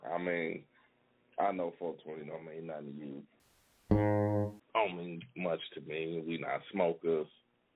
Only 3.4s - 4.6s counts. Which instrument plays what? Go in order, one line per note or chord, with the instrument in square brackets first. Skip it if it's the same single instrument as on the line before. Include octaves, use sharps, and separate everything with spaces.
[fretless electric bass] G#2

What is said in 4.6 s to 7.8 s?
Don't mean much to me. We not smokers.